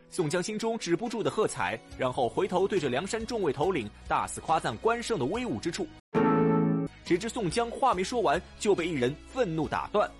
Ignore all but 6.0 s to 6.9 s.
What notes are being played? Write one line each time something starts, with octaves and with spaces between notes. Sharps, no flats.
E2 A2 A#3 C#4 G#4 A4